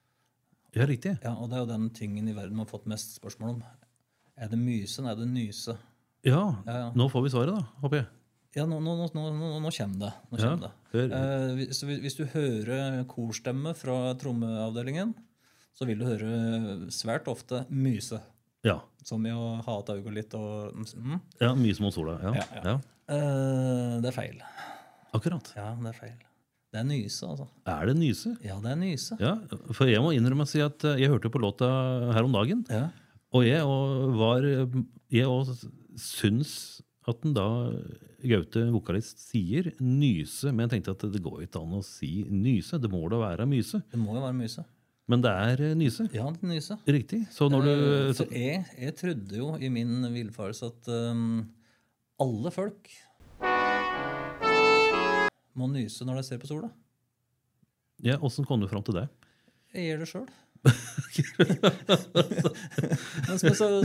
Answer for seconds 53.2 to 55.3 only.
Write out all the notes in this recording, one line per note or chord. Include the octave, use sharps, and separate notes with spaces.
G#2 G#3 B3 D4 F#4
C#3 E3 G#3 D4
F#2 C#3 E3 B3 D4 A4
A2 F#3 C#4 E4 G#4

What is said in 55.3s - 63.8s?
må nyse når de ser på sola. ja, Åssen kom du fram til det? Jeg gjør det sjøl. Så, så,